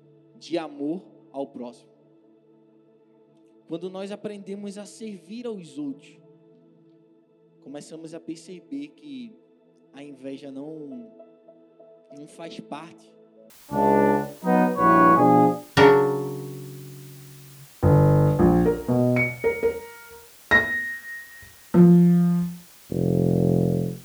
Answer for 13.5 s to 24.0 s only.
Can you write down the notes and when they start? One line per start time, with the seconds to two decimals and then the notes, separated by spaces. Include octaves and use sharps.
13.72 C#2 D4
14.44 F#3 B3 D#4
14.77 A#1 G2 E4 F#4 B4 C#5
15.16 B2 F3 D4 G#4
15.77 C#3 F#3 D4 A#4
17.83 G1
18.39 A#1
18.66 A#4
18.88 B2
19.16 C#7
19.44 A#4
19.63 A#4
20.51 A#6
21.74 F3
22.90 F1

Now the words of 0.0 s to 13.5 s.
de amor ao próximo. Quando nós aprendemos a servir aos outros, começamos a perceber que a inveja não, não faz parte